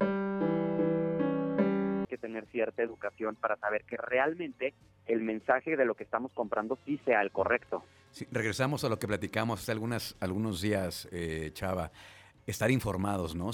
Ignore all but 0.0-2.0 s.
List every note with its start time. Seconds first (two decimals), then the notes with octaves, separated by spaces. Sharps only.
0.01 G3
0.41 E3
0.79 E3
1.19 C#4
1.58 G3